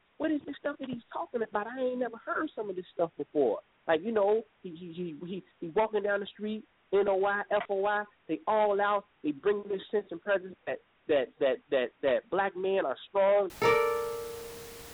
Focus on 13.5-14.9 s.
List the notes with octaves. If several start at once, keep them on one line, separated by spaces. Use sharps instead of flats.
A4 A#4 D5